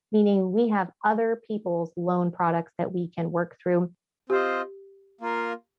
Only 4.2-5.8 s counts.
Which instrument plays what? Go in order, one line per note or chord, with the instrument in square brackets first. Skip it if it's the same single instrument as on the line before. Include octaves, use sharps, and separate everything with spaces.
[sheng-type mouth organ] C4 F4 C5 D#5 [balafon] G4
[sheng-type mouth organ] A#3 F4 A#4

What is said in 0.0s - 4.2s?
meaning we have other people's loan products that we can work through.